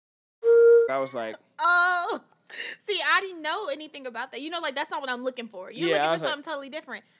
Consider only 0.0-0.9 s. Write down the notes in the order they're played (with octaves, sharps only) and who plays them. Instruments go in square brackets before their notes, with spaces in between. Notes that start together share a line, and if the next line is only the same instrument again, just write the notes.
[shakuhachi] A#4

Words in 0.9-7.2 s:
I was like, Oh, see, I didn't know anything about that. You know, like that's not what I'm looking for. You're Yeah, looking for like- something totally different.